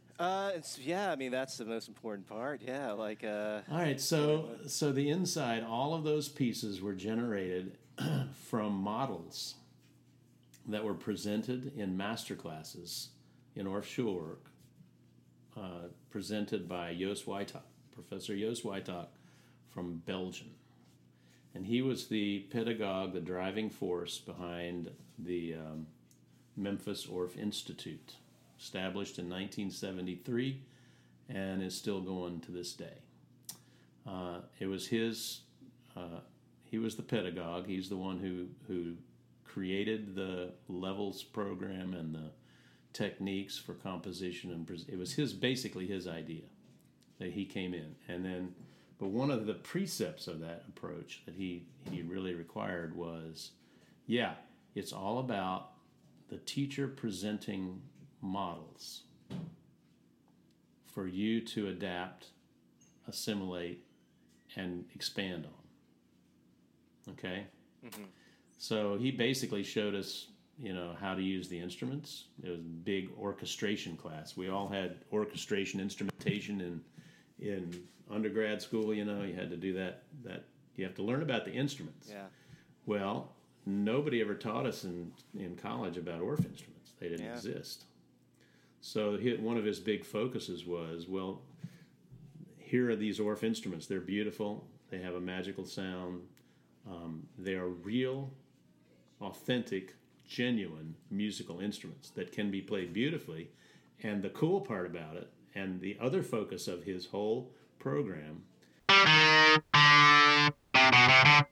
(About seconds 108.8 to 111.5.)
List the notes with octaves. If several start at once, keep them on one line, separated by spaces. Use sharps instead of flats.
G3
D#3
D3
C3
B2
C3
D3